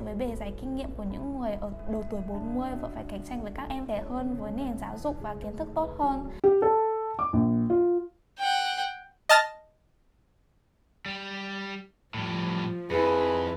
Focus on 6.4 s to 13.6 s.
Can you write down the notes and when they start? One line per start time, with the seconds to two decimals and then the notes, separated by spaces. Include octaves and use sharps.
6.44 G4
6.62 A4
7.19 D6
7.33 A#1
7.70 F4
8.39 F#5 G5
9.29 D#5 A5 F6 A6 A#6
11.06 G3
12.14 A2 F3 G3
12.91 F2 E4 G#4 B4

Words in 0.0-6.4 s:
với bề dày kinh nghiệm của những người ở độ tuổi 40 vừa phải cạnh tranh với các em trẻ hơn với nền giáo dục và kiến thức tốt hơn.